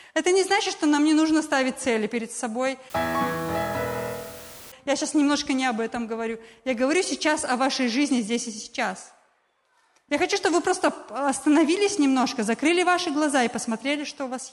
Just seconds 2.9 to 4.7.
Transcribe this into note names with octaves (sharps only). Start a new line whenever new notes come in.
E2 E5 G#5
G#5 C#6
E3
E1
E5 G#5
E1 B4 E5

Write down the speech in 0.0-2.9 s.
Это не значит, что нам не нужно ставить цели перед собой.